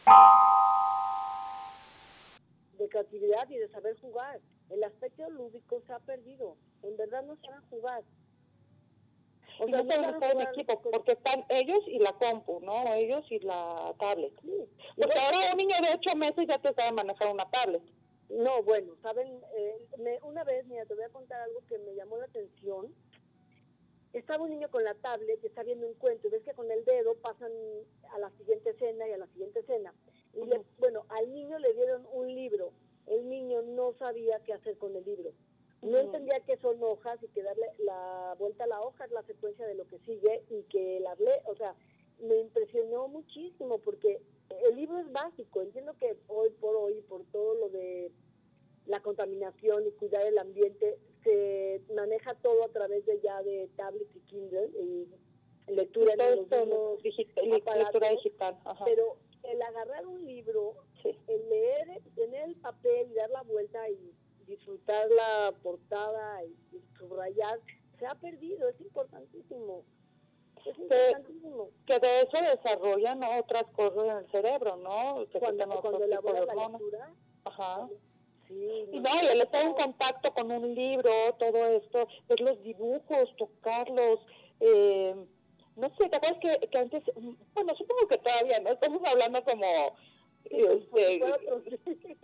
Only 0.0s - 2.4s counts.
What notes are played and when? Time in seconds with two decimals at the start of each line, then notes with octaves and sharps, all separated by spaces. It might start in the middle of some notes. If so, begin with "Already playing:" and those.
0.07 G5 A5 B5 C6 D#6 E6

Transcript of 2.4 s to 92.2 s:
De creatividad y de saber jugar. El aspecto lúdico se ha perdido. En verdad no saben jugar. O sea, no saben estar en equipo, porque están ellos y la compu, ¿no? Ellos y la tablet. Sí. Porque ahora un niño de ocho meses ya te sabe manejar una tablet. No, bueno, saben, eh, me, una vez, mira, te voy a contar algo que me llamó la atención estaba un niño con la tablet y está viendo un cuento y ves que con el dedo pasan a la siguiente escena y a la siguiente escena. Y bueno, al niño le dieron un libro. El niño no sabía qué hacer con el libro. No entendía que son hojas y que darle la vuelta a la hoja es la secuencia de lo que sigue y que las lee. O sea, me impresionó muchísimo porque el libro es básico. Entiendo que hoy por hoy, por todo lo de la contaminación y cuidar el ambiente, se maneja todo a través de ya de tablet y Kindle y lectura en los, digital, lectura digital. Pero el agarrar un libro, el leer, tener el papel y dar la vuelta y disfrutar la portada y, subrayar, se ha perdido, es importantísimo. Es importantísimo. Que, de eso desarrollan otras cosas en el cerebro, ¿no? cuando, cuando elabora la lectura, Ajá y no, el estar en contacto con un libro, todo esto, ver los dibujos, tocarlos, eh, no sé, ¿te acuerdas que, que antes, bueno, supongo que todavía, ¿no? Estamos hablando como este,